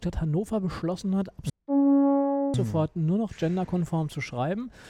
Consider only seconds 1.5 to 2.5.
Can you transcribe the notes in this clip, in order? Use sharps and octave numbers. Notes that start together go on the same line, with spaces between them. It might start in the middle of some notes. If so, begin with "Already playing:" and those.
C#4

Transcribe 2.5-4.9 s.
sofort nur noch genderkonform zu schreiben,